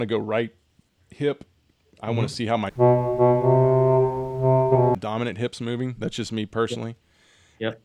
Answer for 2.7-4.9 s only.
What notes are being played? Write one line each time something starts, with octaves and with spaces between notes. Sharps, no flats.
B2
B2
C3
C3
C3
B2